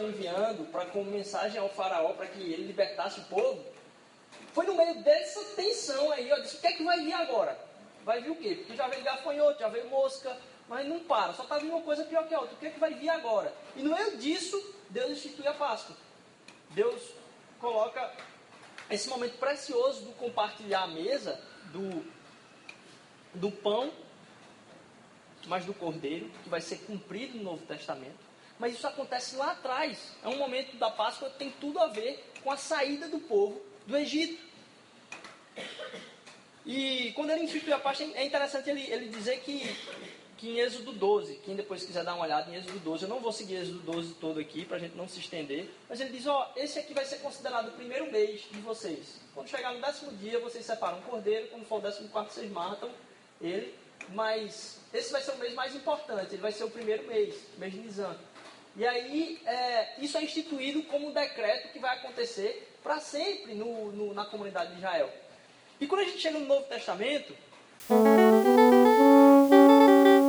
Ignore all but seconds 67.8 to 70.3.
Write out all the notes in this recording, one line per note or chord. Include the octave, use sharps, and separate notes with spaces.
A3 B3
C#4
F#4
G4
B3 G4
A4
G4
A4
C#4
C#4 G4
A4
A4
G4
G4